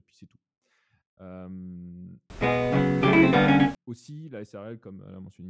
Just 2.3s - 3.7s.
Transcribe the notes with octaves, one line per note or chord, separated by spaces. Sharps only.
B2 G#3 B3
C#3 F#3 B3
C#3 F#3 A3 G4
E4
C4
D3 G3 A#3 B3
C#4
C#4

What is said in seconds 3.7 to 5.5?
aussi, la SARL, comme l'a mentionné